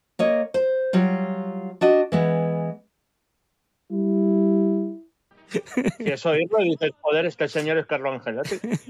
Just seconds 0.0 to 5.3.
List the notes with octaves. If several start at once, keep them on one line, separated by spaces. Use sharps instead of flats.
A#3 C#5 D#5
C5
F#3 G3 F4
D4 F#4 D#5
E3 G#3 B3
G3 E4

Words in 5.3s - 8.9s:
Si eso oírlo y dices, joder, este señor es Carlo Angelotti.